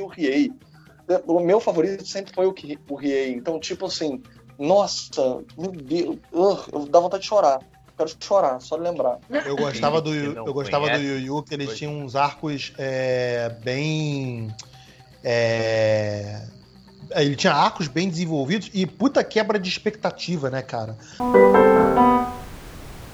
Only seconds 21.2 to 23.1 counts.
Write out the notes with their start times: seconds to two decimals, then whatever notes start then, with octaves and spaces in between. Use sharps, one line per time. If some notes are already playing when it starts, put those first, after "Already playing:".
Already playing: B3
21.34 G3 G4 B4
21.54 C4 A4 C5
21.76 D#2
21.96 B3